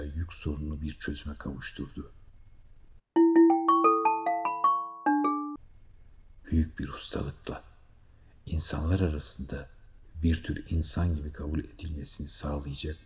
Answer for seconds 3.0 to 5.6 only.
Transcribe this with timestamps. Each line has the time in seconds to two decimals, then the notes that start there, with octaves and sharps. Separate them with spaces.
3.16 E4
3.36 E4
3.50 G5
3.68 C#6
3.84 A4
4.05 A5
4.26 F5
4.45 B5
4.64 C#6
5.06 D4
5.24 G#4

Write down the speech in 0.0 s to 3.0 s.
yük sorununu bir çözüme kavuşturdu